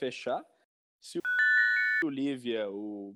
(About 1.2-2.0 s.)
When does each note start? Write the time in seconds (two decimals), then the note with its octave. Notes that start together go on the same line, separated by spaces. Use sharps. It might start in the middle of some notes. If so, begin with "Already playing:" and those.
1.25 F#6
1.39 A6
1.57 A#6
1.76 C#7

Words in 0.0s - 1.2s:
fechar, se